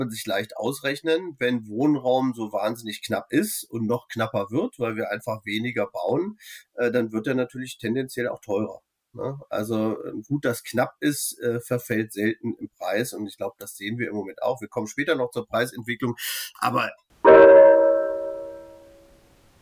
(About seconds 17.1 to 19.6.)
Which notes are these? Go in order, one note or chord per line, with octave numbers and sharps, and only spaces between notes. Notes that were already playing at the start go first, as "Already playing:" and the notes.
E4 G4 A#4 C#5 D#5 E6